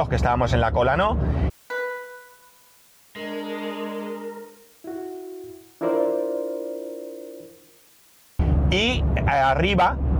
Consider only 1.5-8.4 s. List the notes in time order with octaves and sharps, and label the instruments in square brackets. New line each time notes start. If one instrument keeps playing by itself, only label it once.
[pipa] B4
[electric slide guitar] G#3 [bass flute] D4 [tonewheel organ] A#4
[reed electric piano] E4 F#4
D4 E4 F4 A#4 C5 D5